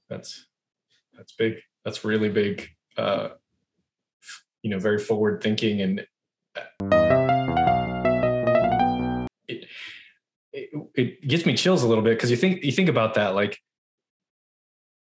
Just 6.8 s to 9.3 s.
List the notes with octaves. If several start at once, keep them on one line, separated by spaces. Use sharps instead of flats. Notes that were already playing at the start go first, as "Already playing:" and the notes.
Already playing: G2
E2 D#5
C3 E5
C3 F5
E2
F#5
B1 F5
B1
B2 E5
B2 D#5
A#2 D#5
E5
B1 F5
F#5
B3 G5
B1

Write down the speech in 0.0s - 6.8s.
That's that's big. That's really big. Uh, you know, very forward thinking, and uh,